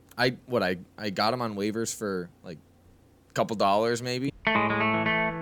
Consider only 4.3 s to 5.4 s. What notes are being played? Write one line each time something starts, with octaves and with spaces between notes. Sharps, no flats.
A3
A2 G#3
G#3
A3
E3
A3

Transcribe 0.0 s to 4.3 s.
I what I I got him on waivers for like a couple dollars maybe.